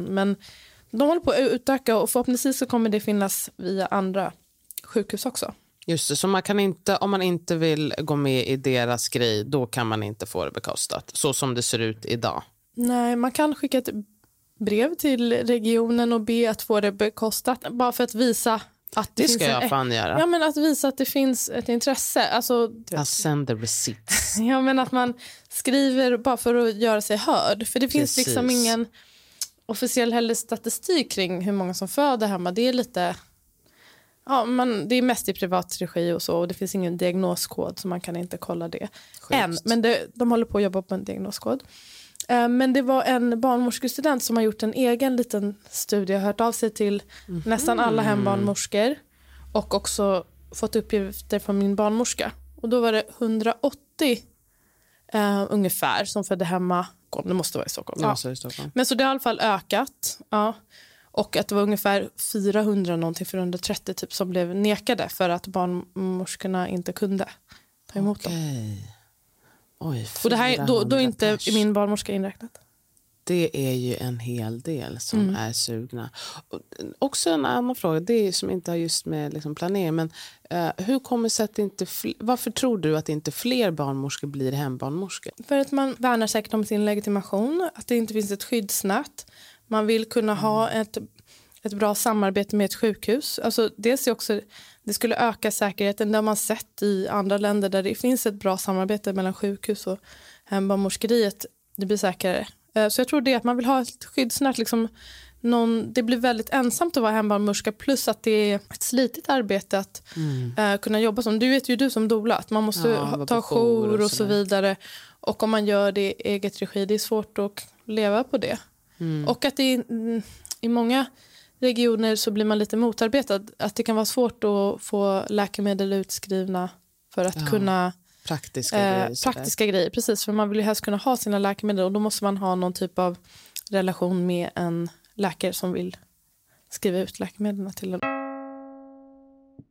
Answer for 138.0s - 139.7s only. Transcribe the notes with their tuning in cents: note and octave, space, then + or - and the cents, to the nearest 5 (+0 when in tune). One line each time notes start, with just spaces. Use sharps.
C#4 -40 E5 -25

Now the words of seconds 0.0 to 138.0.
Men de håller på att utöka och förhoppningsvis så kommer det finnas via andra sjukhus också. Just det, så man kan inte, om man inte vill gå med i deras grej, då kan man inte få det bekostat. Så som det ser ut idag. Nej, man kan skicka ett brev till regionen och be att få det bekostat. Bara för att visa att det, Det ska en, jag fan göra. Ja, men att visa att det finns ett intresse. Alltså, I'll send the receipts. Ja, men att man skriver bara för att göra sig hörd. För det finns Precis. liksom ingen officiell heller statistik kring hur många som föder hemma. Det är lite... Ja, man, det är mest i privat regi och så. Och det finns ingen diagnoskod så man kan inte kolla det än. Men det, de håller på att jobba på en diagnoskod. Eh, Men det var en barnmorskestudent som har gjort en egen liten studie och hört av sig till nästan alla hembarnmorskor. Och också fått uppgifter från min barnmorska. Och då var det 180 eh, ungefär som födde hemma. Det måste vara i Stockholm. Ja. I Stockholm. Men så det har i alla fall ökat. Ja. Och att det var ungefär 400 någonting, 430 typ som blev nekade för att barnmorskorna inte kunde ta emot dem. Oj, Och det här, då, då är 400 inte pers. min barnmorska inräknat. Det är ju en hel del som Mm. är sugna. Och, också en annan fråga, det är som inte har just med liksom planering, men eh, hur kommer sig att inte varför tror du att inte fler barnmorskor blir hembarnmorskor? För att man värnar säkert om sin legitimation, att det inte finns ett skyddsnät. Man vill kunna ha ett, ett bra samarbete med ett sjukhus. Alltså, dels är också det skulle öka säkerheten. Det har man sett i andra länder där det finns ett bra samarbete mellan sjukhus och hembarnmorskeriet. Det blir säkrare. Eh, så jag tror det att man vill ha ett skyddsnät. Liksom någon, det blir väldigt ensamt att vara hembarnmorska plus att det är ett slitigt arbete att Mm. eh, kunna jobba som. Du vet ju du som doula att man måste Ja, ta jour och och så vidare. Och om man gör det i eget regi, det är svårt att leva på det. Mm. Och att det är, mm, i många regioner så blir man lite motarbetad. Att det kan vara svårt att få läkemedel utskrivna för att Ja, kunna Praktiska eh, grejer. praktiska grejer. Precis, för man vill ju helst kunna ha sina läkemedel och då måste man ha någon typ av relation med en läkare som vill skriva ut läkemedlen till en.